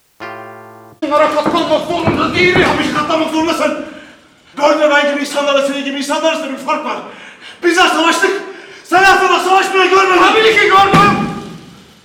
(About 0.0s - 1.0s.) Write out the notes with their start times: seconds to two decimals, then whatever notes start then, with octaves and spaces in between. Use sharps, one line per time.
0.20 A2 F4 G4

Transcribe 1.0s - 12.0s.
bunlara katlanmak zorunda değilim. Tabii ki katlanmak zorundasın. Gördün ben gibi insanlarla senin gibi insanlar arasında bir fark var. Bizler savaştık. Sen hayatında savaşmayı görmedin. Tabii ki gördüm.